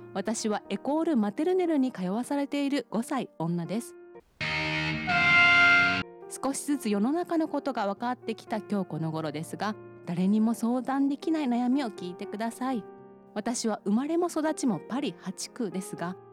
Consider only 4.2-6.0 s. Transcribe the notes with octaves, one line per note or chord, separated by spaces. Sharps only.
D#2 D#4
F#2 C5 F5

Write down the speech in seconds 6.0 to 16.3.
少しずつ世の中のことが分かってきた今日この頃ですが誰にも相談できない悩みを聞いてください。私は生まれも育ちもパリ8区ですが